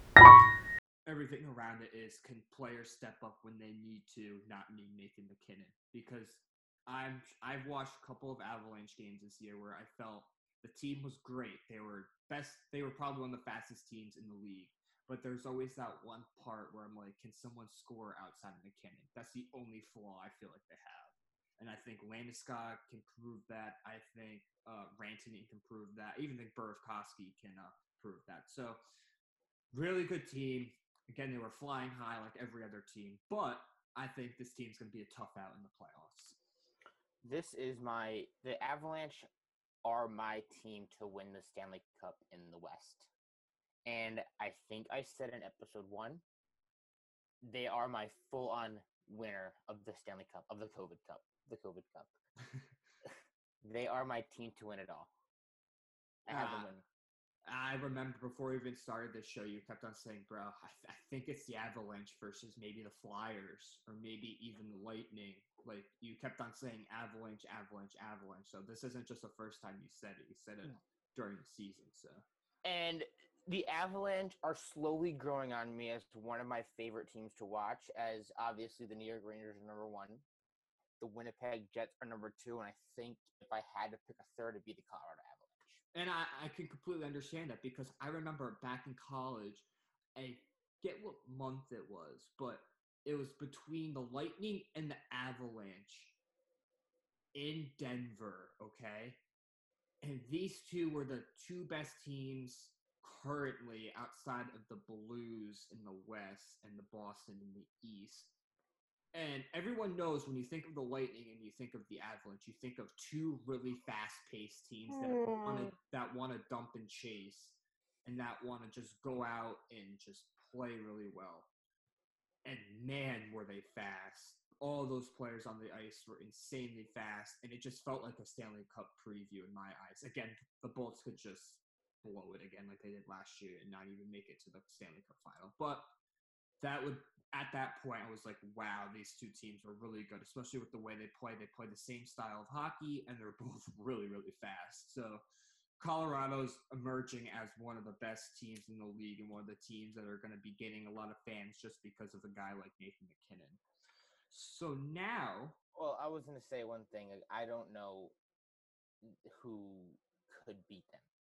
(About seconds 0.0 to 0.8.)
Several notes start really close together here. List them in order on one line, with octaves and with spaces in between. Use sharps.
A#6 B5 C#6